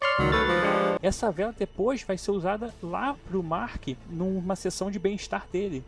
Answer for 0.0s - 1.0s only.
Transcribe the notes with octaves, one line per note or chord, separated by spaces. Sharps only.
C#5 D5 C6 F6
C#2 D#3 F#3
A3 B4 A6
F3
G#3 D4 G4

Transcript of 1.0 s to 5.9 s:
Essa vela depois vai ser usada lá pro Mark numa sessão de bem-estar dele.